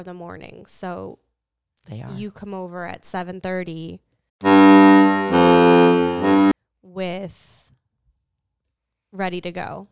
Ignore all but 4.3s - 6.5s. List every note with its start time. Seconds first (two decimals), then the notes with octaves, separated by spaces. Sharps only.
4.44 G2
5.30 F2
6.18 G2